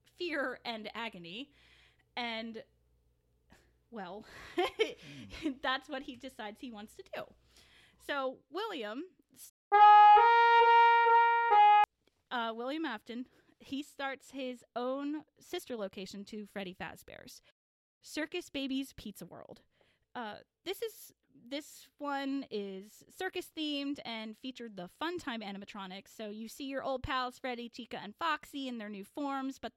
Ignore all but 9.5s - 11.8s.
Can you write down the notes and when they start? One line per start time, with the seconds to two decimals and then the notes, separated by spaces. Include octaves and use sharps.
9.73 G#4
10.17 A#4
10.61 A#4
11.07 A#4
11.51 G#4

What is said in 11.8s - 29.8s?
uh, William Afton, he starts his own sister location to Freddy Fazbear's Circus Babies Pizza World. Uh, this is this one is circus themed and featured the Funtime animatronics. So you see your old pals Freddy, Chica, and Foxy in their new forms, but